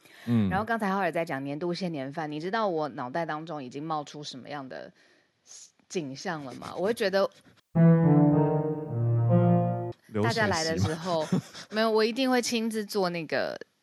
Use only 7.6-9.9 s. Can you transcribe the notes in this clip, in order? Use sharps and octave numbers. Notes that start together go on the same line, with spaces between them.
E3
D3
D#3
A#2
F3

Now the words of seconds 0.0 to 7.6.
嗯，然后刚才浩尔在讲年度限年饭，你知道我脑袋当中已经冒出什么样的景象了嘛？我会觉得。